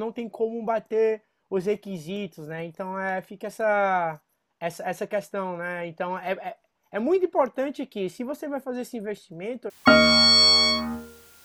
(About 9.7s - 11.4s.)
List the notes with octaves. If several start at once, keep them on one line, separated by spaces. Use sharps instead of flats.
D#2 D#5 C#6 F6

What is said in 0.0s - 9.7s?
não tem como bater os requisitos, né? Então é, fica essa essa, essa questão, né? Então é, é, é, muito importante que se você vai fazer esse investimento,